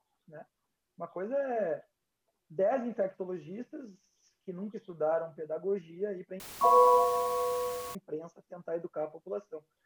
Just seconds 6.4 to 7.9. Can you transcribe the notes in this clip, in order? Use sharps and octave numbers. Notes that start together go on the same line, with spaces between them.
B4 F5 B5 C#6